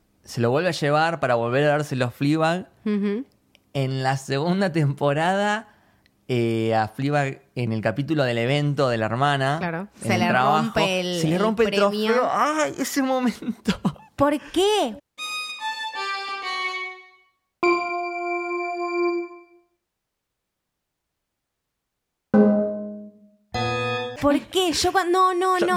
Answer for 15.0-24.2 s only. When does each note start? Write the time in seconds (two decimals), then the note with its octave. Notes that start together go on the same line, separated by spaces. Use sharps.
15.19 D#6
15.61 A5
15.96 G4
16.43 F#4
17.63 F4 D7
22.34 G#3
23.54 A#2 B3 F#5 A5 D#6 G#6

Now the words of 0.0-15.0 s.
se lo vuelve a llevar para volver a dárselo a Fleabag. En la segunda temporada, eh, a Fleabag, en el capítulo del evento de la hermana, Claro. Se el le rompe el- se le rompe el, premio. trofeo. ¡Ay, ese momento! ¿Por qué?